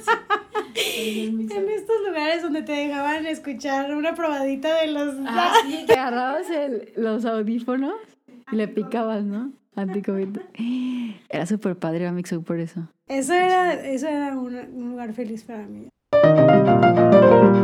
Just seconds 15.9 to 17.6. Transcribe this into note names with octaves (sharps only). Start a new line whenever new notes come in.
D5
D#3 D#5
C3 D#5
F5
G3 D#5
A#2 F5
F3 F5
A#2 D#5
G3 D5
C5
A#2 A#4
G3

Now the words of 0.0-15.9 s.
En en estos lugares donde te dejaban escuchar una probadita de los... Ah, sí. Te agarrabas el- los audífonos y le picabas, ¿no? Anticovid. Era súper padre era Mixo por eso. Eso era, eso era un, un lugar feliz para mí.